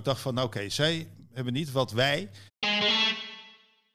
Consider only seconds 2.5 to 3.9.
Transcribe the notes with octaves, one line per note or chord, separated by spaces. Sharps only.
G#3
G#3
A3